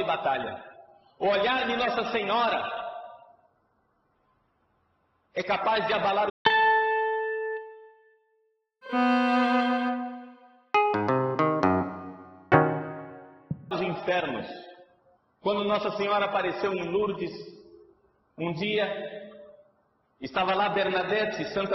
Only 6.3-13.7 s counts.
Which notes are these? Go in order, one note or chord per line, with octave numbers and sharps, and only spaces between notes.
A4 A5
B3 C5
G#4
G#2
C3
D#3
F#2
D#3 C#4 F4 F#4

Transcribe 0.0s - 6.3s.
batalha. O olhar de Nossa Senhora é capaz de abalar